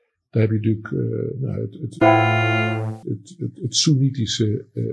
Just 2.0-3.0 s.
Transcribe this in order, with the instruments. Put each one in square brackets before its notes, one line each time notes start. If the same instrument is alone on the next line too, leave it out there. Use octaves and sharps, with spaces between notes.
[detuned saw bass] A2 [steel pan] E4 [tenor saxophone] F4 [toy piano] C5 F#5 G5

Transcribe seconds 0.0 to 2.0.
Daar heb je natuurlijk uh, nou, het, het,